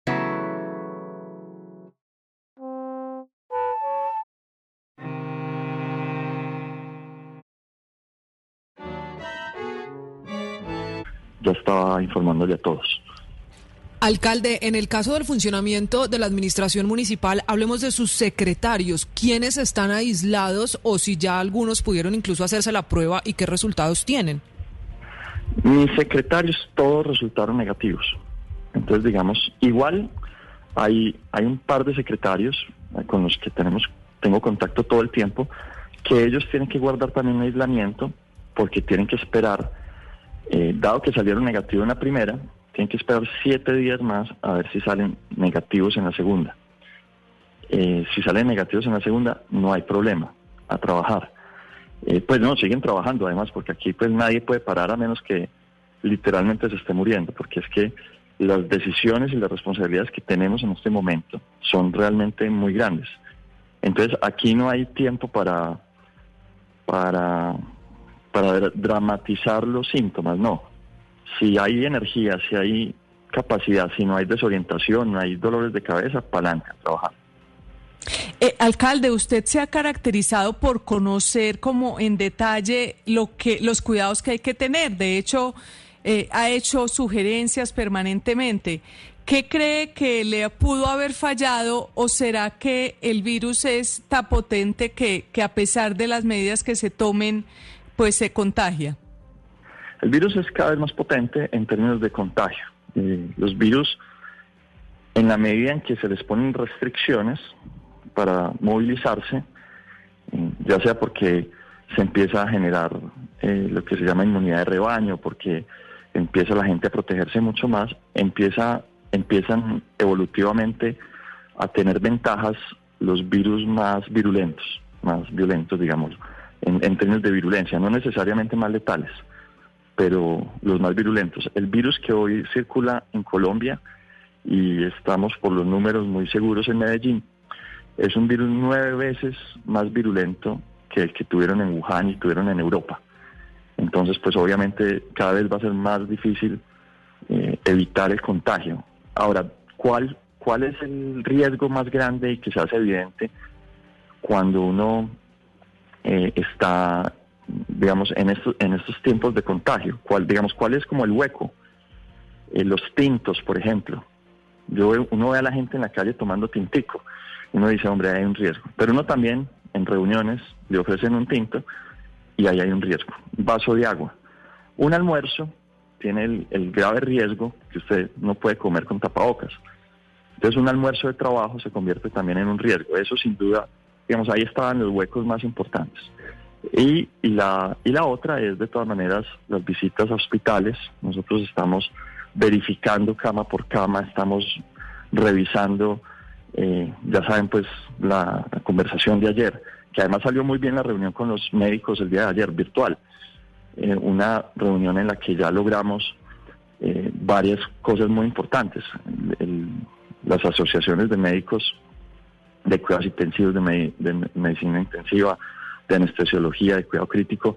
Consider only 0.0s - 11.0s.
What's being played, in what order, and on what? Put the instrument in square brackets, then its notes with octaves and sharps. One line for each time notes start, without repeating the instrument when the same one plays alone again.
[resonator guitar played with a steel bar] C#3 E3 F#3 A3 B3 E4
[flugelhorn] C4
[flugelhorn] B4 [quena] A5
[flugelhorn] C#5
[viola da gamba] C3 D#3
[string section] D#2 F#3 D4
E5 A#5 B5 G6
B2 F#4 G#4 A4
C#3
G#3 C#5 D5 D6 B6
G#1 E3 A4 E5 A5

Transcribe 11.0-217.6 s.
ya estaba informándole a todos. Alcalde, en el caso del funcionamiento de la administración municipal, hablemos de sus secretarios. ¿Quiénes están aislados o si ya algunos pudieron incluso hacerse la prueba y qué resultados tienen? Mis secretarios todos resultaron negativos. Entonces, digamos, igual hay, hay un par de secretarios con los que tenemos, tengo contacto todo el tiempo, que ellos tienen que guardar también un aislamiento porque tienen que esperar, eh, dado que salieron negativos en la primera, tienen que esperar siete días más a ver si salen negativos en la segunda. Eh, si salen negativos en la segunda, no hay problema a trabajar. Eh, pues no, siguen trabajando además, porque aquí pues nadie puede parar a menos que literalmente se esté muriendo, porque es que las decisiones y las responsabilidades que tenemos en este momento son realmente muy grandes. Entonces aquí no hay tiempo para, para, para dramatizar los síntomas, no si hay energía, si hay capacidad, si no hay desorientación, no hay dolores de cabeza, palanca, trabajar. Eh, alcalde, usted se ha caracterizado por conocer como en detalle lo que los cuidados que hay que tener. De hecho, eh, ha hecho sugerencias permanentemente. ¿Qué cree que le pudo haber fallado o será que el virus es tan potente que, que a pesar de las medidas que se tomen, pues se contagia? El virus es cada vez más potente en términos de contagio. Eh, los virus, en la medida en que se les ponen restricciones para movilizarse, eh, ya sea porque se empieza a generar eh, lo que se llama inmunidad de rebaño, porque empieza la gente a protegerse mucho más, empieza, empiezan evolutivamente a tener ventajas los virus más virulentos, más violentos, digamos, en términos de virulencia, no necesariamente más letales pero los más virulentos. El virus que hoy circula en Colombia, y estamos por los números muy seguros en Medellín, es un virus nueve veces más virulento que el que tuvieron en Wuhan y tuvieron en Europa. Entonces, pues obviamente cada vez va a ser más difícil eh, evitar el contagio. Ahora, ¿cuál, ¿cuál es el riesgo más grande y que se hace evidente cuando uno eh, está digamos, en estos, en estos tiempos de contagio? ¿Cuál, digamos, cuál es como el hueco? Eh, los tintos, por ejemplo. Yo uno ve a la gente en la calle tomando tintico. Uno dice, hombre, hay un riesgo. Pero uno también, en reuniones, le ofrecen un tinto y ahí hay un riesgo. vaso de agua. Un almuerzo tiene el, grave riesgo que usted no puede comer con tapabocas. Entonces un almuerzo de trabajo se convierte también en un riesgo. Eso sin duda, digamos, ahí estaban los huecos más importantes. Y, la, y la otra es, de todas maneras, las visitas a hospitales. Nosotros estamos verificando cama por cama, estamos revisando, eh, ya saben, pues la, conversación de ayer, que además salió muy bien la reunión con los médicos el día de ayer, virtual. Eh, una reunión en la que ya logramos eh, varias cosas muy importantes. las asociaciones de médicos de cuidados intensivos, de, medicina intensiva, de anestesiología, de cuidado crítico,